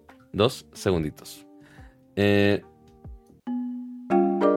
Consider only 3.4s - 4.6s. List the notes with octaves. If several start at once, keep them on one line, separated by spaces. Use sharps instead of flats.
B3
G3 C#4 F4 F5 G5
D4 G#4 A#4 D5 D#5 D6